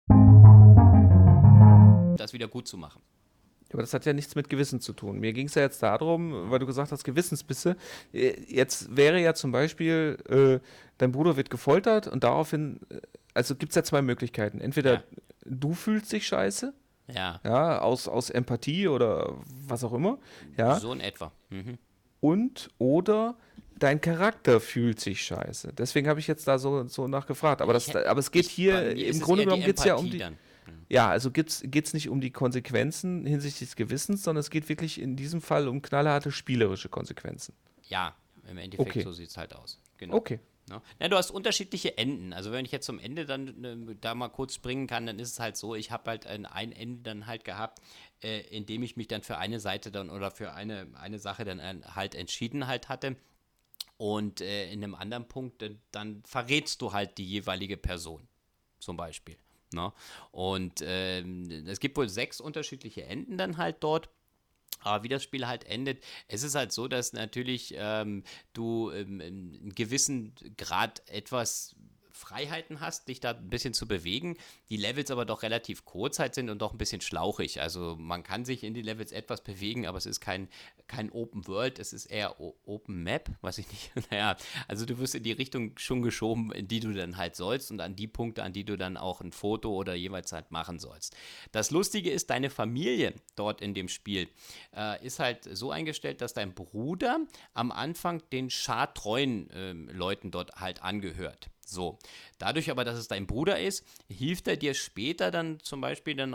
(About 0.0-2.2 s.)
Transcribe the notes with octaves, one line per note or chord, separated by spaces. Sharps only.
G#2 G#3 C4
G#2
G#2
G#2
F#2 A#3 C#4
F#2 G#3 C4
F#2 F3
C#3 F3
G#2 F#3
F3
G#2
D#3
G#2 F3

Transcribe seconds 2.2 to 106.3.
das wieder gut zu machen. Aber das hat ja nichts mit Gewissen zu tun. Mir ging es ja jetzt darum, weil du gesagt hast, Gewissensbisse. Äh, jetzt wäre ja zum Beispiel, äh, dein Bruder wird gefoltert und daraufhin, äh, also gibt es ja zwei Möglichkeiten. Entweder ja. du fühlst dich scheiße, ja. ja, aus, aus Empathie oder was auch immer. Ja. So in etwa. Mhm. Und oder dein Charakter fühlt sich scheiße. Deswegen habe ich jetzt da so, so nachgefragt. Aber, das, aber es geht hier, im Grunde genommen geht es ja um die. Dann. Ja, also geht es nicht um die Konsequenzen hinsichtlich des Gewissens, sondern es geht wirklich in diesem Fall um knallharte spielerische Konsequenzen. Ja, im Endeffekt okay. so sieht es halt aus. Genau. Okay. Ja. ja, du hast unterschiedliche Enden. Also wenn ich jetzt zum Ende dann äh, da mal kurz springen kann, dann ist es halt so, ich habe halt ein, ein, Ende dann halt gehabt, äh, in dem ich mich dann für eine Seite dann oder für eine, eine Sache dann äh, halt entschieden halt hatte. Und äh, in einem anderen Punkt, äh, dann verrätst du halt die jeweilige Person, zum Beispiel. Ne? Und ähm, es gibt wohl sechs unterschiedliche Enden dann halt dort. Aber wie das Spiel halt endet, es ist halt so, dass natürlich ähm, du ähm, einen gewissen Grad etwas Freiheiten hast, dich da ein bisschen zu bewegen, die Levels aber doch relativ kurz halt sind und doch ein bisschen schlauchig. Also man kann sich in die Levels etwas bewegen, aber es ist kein, kein Open World, es ist eher o Open Map, was ich nicht, naja, also du wirst in die Richtung schon geschoben, in die du dann halt sollst und an die Punkte, an die du dann auch ein Foto oder jeweils halt machen sollst. Das Lustige ist, deine Familie dort in dem Spiel äh, ist halt so eingestellt, dass dein Bruder am Anfang den schadtreuen äh, Leuten dort halt angehört. So, dadurch aber, dass es dein Bruder ist, hilft er dir später dann zum Beispiel dann